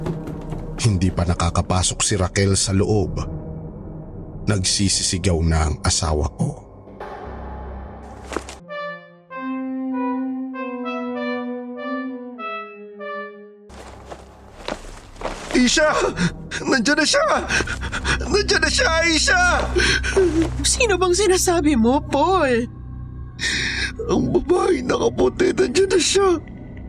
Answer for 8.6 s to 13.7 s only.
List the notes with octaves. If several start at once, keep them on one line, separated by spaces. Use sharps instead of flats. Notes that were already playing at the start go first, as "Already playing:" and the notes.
Already playing: F3
D5
C4 C5
B4
B3 C5
E5
D5
C4 D5
B3
G#3 E5
D5